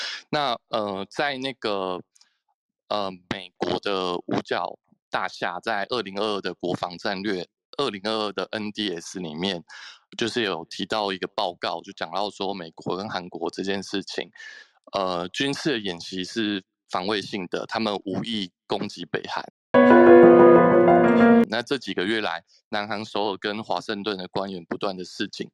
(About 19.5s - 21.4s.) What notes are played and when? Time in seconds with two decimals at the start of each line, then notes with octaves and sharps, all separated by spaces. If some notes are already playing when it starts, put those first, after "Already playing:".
19.74 B3 C#5
19.90 F4 B4
20.06 F4 B4
20.23 F3 B4
20.39 F3 B4
20.55 F4 B4
20.71 F3 C#5
20.88 B3 F5
21.04 A#3
21.20 A#3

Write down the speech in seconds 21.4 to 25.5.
那这几个月来，南韩首尔跟华盛顿的官员不断的示警，